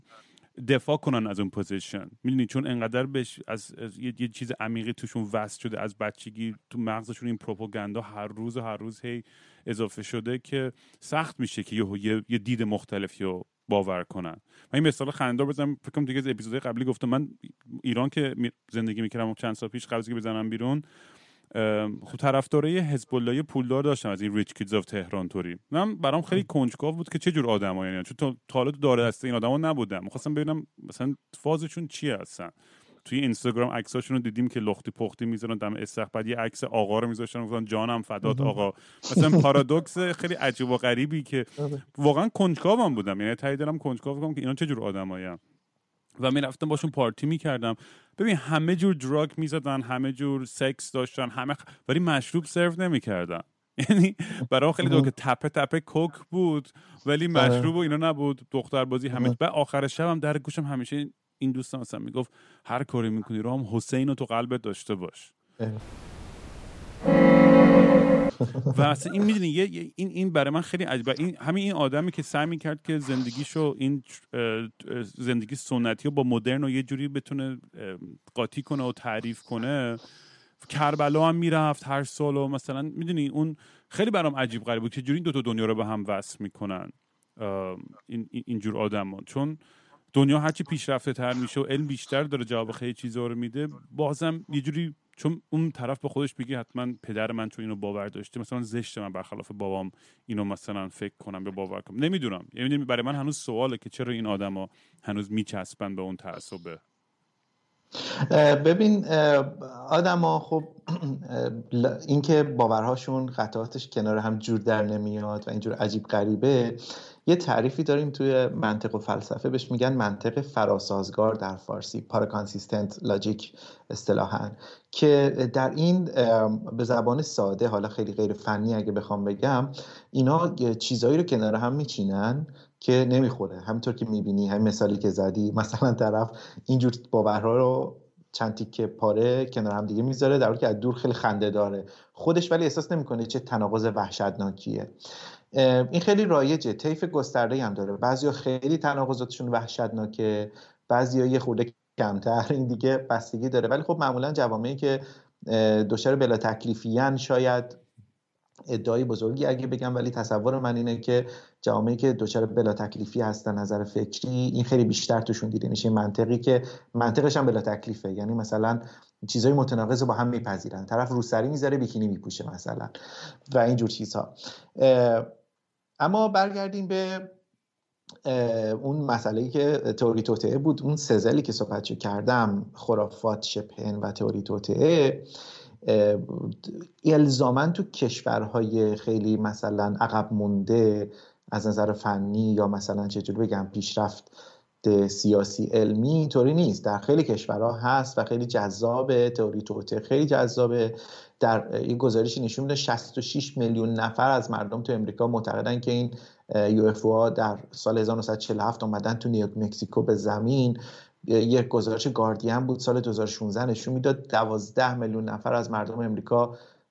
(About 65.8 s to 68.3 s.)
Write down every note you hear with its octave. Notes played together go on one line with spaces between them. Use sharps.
E3 F#3 G#3 A#3 C4 C#4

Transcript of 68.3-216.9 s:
و اصلا این می‌دونی این این برای من خیلی عجیبه. این همین این آدمی که سعی می‌کرد که زندگیشو این زندگی سنتی رو با مدرن و یه جوری بتونه قاطی کنه و تعریف کنه کربلا هم می‌رفت هر سال و مثلا می‌دونی اون خیلی برام عجیب غریب بود که جوری این دو تا دنیا رو به هم وصل می‌کنن این اینجور آدم چون دنیا هرچی پیشرفته تر میشه و علم بیشتر داره جواب خیلی چیزا رو میده بازم یه جوری چون اون طرف به خودش میگه حتما پدر من چون اینو باور داشته مثلا زشته من برخلاف بابام اینو مثلا فکر کنم به باور کنم. نمی‌دونم. یعنی برای من هنوز سواله که چرا این آدما هنوز میچسبن به اون تعصبه ببین آدما خب اینکه باورهاشون قطعاتش کنار هم جور در نمیاد و اینجور عجیب غریبه یه تعریفی داریم توی منطق و فلسفه. بهش میگن منطق فراسازگار در فارسی پاراکانسیستنت لاجیک اصطلاحا که در این به زبان ساده حالا خیلی غیر فنی اگه بخوام بگم اینا چیزایی رو کنار هم میچینن که نمی‌خوره. همینطور که می‌بینی همین مثالی که زدی مثلا طرف اینجور باورها رو چند تیکه پاره کنار هم دیگه می‌ذاره در حالی که از دور خیلی خنده داره. خودش ولی احساس نمی‌کنه چه تناقض وحشتناکیه. این خیلی رایجه. طیف گسترده هم داره. بعضیا خیلی تناقضاتشون وحشتناکه بعضیا یه خورده کمتر. این دیگه بستگی داره. ولی خب معمولا جوامعی که دچار بلا تکلیفیان شاید ادعای بزرگی اگه بگم ولی تصور من اینه که جامعه که دچار بلا تکلیفی هستن نظر فکری این خیلی بیشتر توشون دیده میشه. منطقی که منطقش هم بلا تکلیفه. یعنی مثلا چیزای متناقض با هم میپذیرن. طرف روسری می‌ذاره بیکینی میپوشه مثلا. و اینجور چیزها. اما برگردیم به اون مسئله که تئوری توطعه بود. اون سزلی که صحبتشو کردم خرافات شبهن و تئوری توطعه الزامن تو کشورهای خیلی مثلا عقب مونده از نظر فنی یا مثلا چجوری بگم پیشرفت سیاسی علمی اینطوری نیست. در خیلی کشورها هست و خیلی جذاب تئوری توته خیلی جذابه. در این گزارشی نشون میده 66 میلیون نفر از مردم تو امریکا معتقدن که این یو اف در سال 1947 اومدن تو نیویورک مکزیکو به زمین. یک گزارش گاردین بود سال 2016 نشون می‌داد 12 میلیون نفر از مردم امریکا